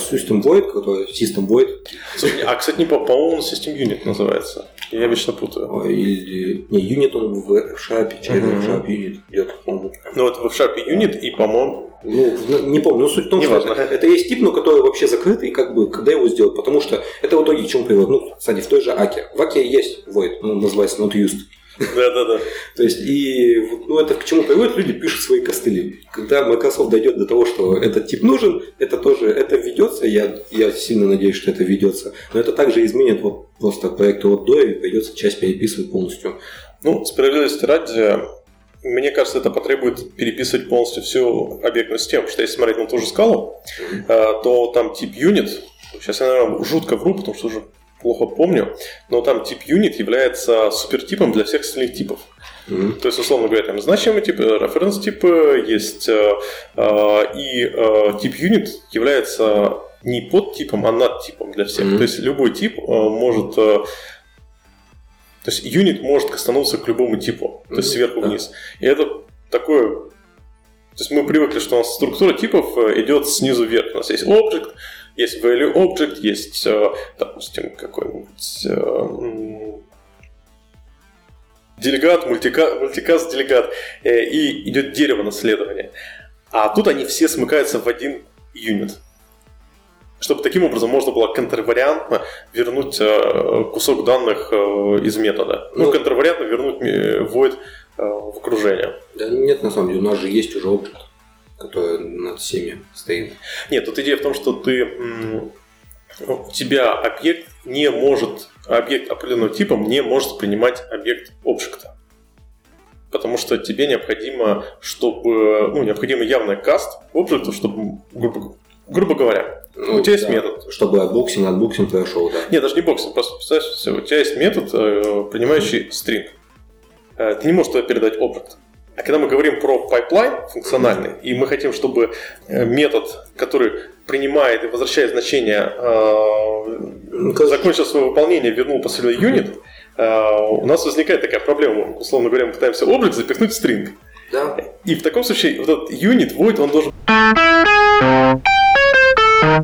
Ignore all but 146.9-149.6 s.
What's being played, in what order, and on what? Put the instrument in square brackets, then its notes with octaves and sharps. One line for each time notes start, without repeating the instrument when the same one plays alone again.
[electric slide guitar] A3
E4
G#4
C3
G5
C#5
C5
A4
D#3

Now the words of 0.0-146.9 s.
System Void, который System Void, Слушай, А, кстати, не по- по-моему, System Unit называется. Я вечно путаю. Ой, или... Не, Unit он в F-Sharp, через. F-Sharp Unit идет, по-моему. Ну, вот в Sharp Unit и, по-моему... Ну, в- не помню, но суть в том, что Неважно. это, это есть тип, но который вообще закрытый, как бы, когда его сделать, потому что это в итоге к чему приводит. Ну, кстати, в той же Аке. В Аке есть void, он называется not used. Да-да-да. То есть, и ну, это к чему приводит, люди пишут свои костыли. Когда Microsoft дойдет до того, что этот тип нужен, это тоже, это введется, я, я сильно надеюсь, что это введется, но это также изменит вот просто проекты от до, и придется часть переписывать полностью. Ну, справедливости ради, мне кажется, это потребует переписывать полностью всю объектную систему, потому что если смотреть на ту же скалу, э, то там тип unit, сейчас я, наверное, жутко вру, потому что уже плохо помню, но там тип unit является супертипом для всех остальных типов. Мгм. То есть, условно говоря, там значимый тип, референс типы есть, э, э, и э, тип unit является не подтипом, а надтипом для всех. Мгм. То есть любой тип э, может э, то есть юнит может кастануться к любому типу, то есть сверху да. вниз. И это такое... То есть мы привыкли, что у нас структура типов э, идет снизу вверх. У нас есть object, есть value object, есть, э, допустим, какой-нибудь э, делегат, мультика, мультикаст, делегат, э, и идет дерево наследования. А тут они все смыкаются в один юнит. Чтобы таким образом можно было контрвариантно вернуть кусок данных из метода. Ну, Ну, контрвариантно вернуть void в окружение. Да нет, на самом деле, у нас же есть уже опыт, который над всеми стоит. Нет, тут идея в том, что ты у тебя объект не может, объект определенного типа не может принимать объект объекта. Потому что тебе необходимо, чтобы, ну, необходимо явный cast объекту, чтобы, грубо, грубо говоря, Ну, у тебя есть да, метод. Чтобы от boxing, от boxing прошел, да. Нет, даже не boxing, просто представь, у тебя есть метод, э, принимающий string. Э, Ты не можешь туда передать объект. А когда мы говорим про pipeline функциональный, и мы хотим, чтобы э, метод, который принимает и возвращает значение, э, закончил свое выполнение, вернул последний unit, э, у нас возникает такая проблема. Условно говоря, мы пытаемся объект запихнуть в string. Да, И в таком случае вот этот unit, void, он должен